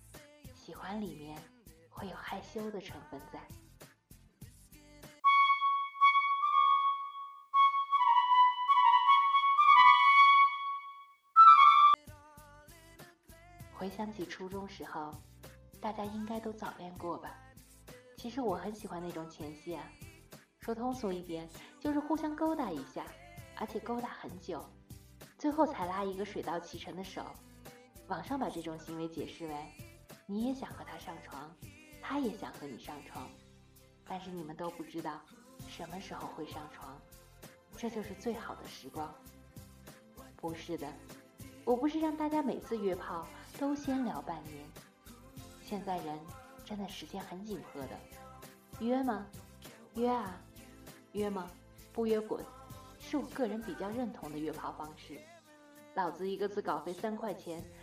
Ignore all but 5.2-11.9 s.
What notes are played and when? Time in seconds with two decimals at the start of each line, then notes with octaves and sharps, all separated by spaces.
5.25 C#6
6.01 C#6
6.42 D6
6.52 C#6
7.54 C#6
7.92 C#6
7.99 B5
8.06 A#5
8.14 B5
8.30 B5
8.68 C#6
8.75 B5
8.84 A#5
8.91 B5
9.07 C#6
9.32 C#6
9.58 D6
9.67 C#6
9.75 B5
9.85 C#6
11.36 E6
11.46 D6
11.57 C#6
11.66 D6